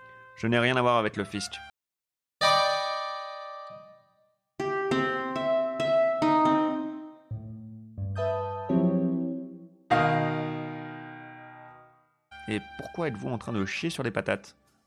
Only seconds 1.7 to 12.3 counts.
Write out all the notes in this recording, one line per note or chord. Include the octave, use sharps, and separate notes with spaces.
D5 D#5 G5 B5 C#6 D6
G4
C4
E5
E5
D#4
C4
A2
G2
B4 E5 A5 D#6 G6
F3 F#3 C4 E4 G4 C#5
B2 D#3 D#5 F5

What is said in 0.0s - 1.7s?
Je n'ai rien à voir avec le fisc.